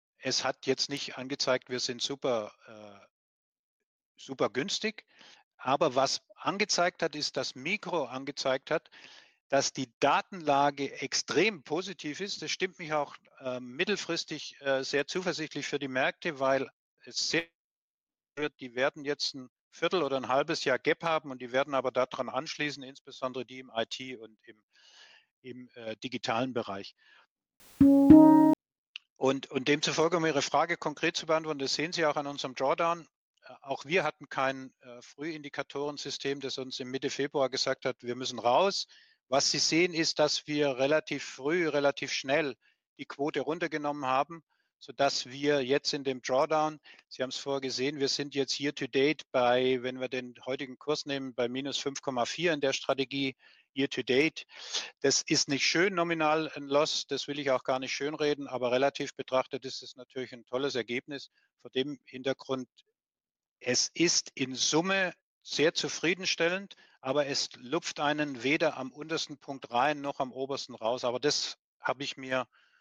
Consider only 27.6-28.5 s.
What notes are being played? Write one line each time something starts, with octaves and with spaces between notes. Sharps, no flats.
C#4
D#4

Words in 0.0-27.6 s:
Es hat jetzt nicht angezeigt, wir sind super, äh, super günstig. Aber was angezeigt hat, ist, dass Mikro angezeigt hat, dass die Datenlage extrem positiv ist. Das stimmt mich auch äh, mittelfristig äh, sehr zuversichtlich für die Märkte, weil es sehr wird, die werden jetzt ein Viertel oder ein halbes Jahr Gap haben und die werden aber daran anschließen, insbesondere die im IT und im, im äh, digitalen Bereich.